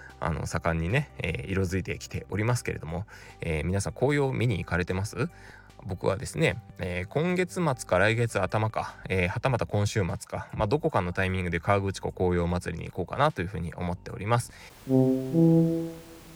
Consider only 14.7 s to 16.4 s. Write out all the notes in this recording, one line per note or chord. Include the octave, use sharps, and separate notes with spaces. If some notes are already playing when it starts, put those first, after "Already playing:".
C3
E3